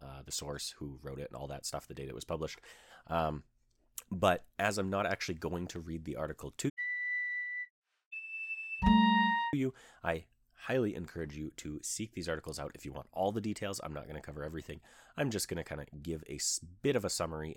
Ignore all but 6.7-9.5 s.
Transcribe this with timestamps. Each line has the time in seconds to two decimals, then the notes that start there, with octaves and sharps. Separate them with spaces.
6.77 B6
8.12 E7
8.82 G3 A3 A#5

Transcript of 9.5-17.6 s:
you, I highly encourage you to seek these articles out if you want all the details. I'm not going to cover everything. I'm just going to kind of give a bit of a summary